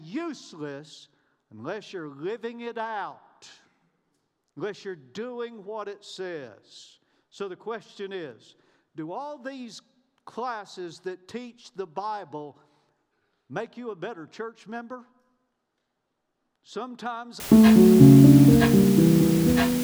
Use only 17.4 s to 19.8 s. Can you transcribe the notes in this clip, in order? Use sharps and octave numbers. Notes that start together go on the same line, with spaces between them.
A3
F#3
C#3
D4
A#3
G3
E3
E3
B3